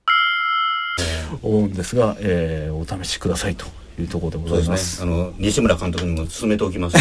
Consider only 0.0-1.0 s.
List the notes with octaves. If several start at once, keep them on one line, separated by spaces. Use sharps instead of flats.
E6 F6 C7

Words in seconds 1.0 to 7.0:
思うんですが、えーお試しくださいというところでございますね。あの、西村監督にも勧めておきます。